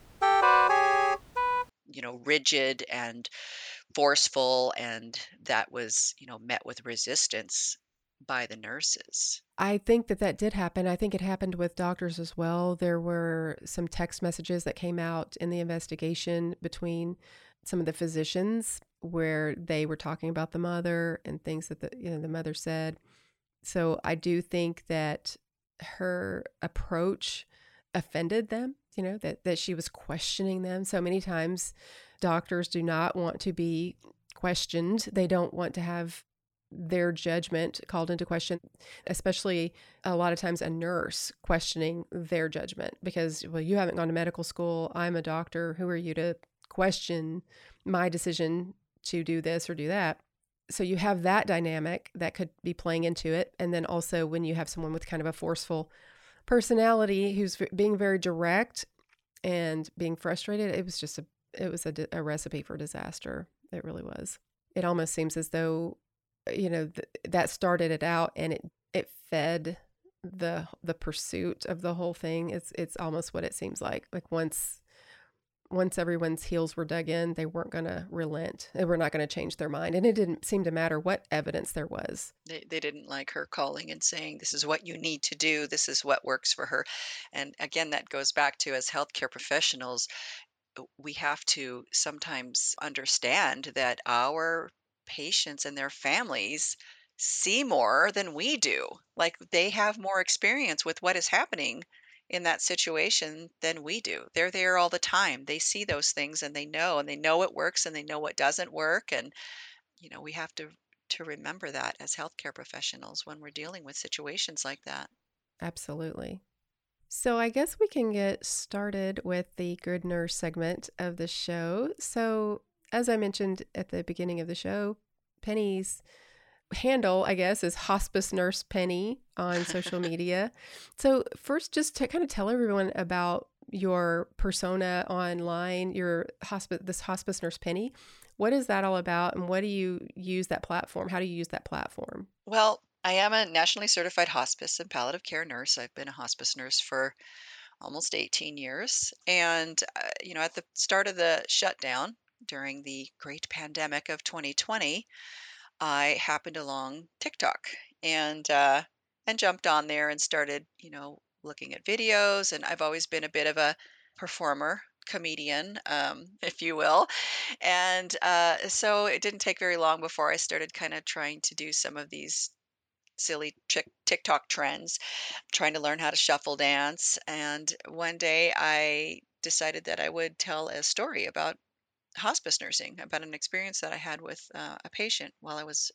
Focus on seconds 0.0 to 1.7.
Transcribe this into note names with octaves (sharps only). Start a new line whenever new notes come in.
G4 A4 G5
F#4 B4 C5 D5
G4 G#4 C#5 G#5
B4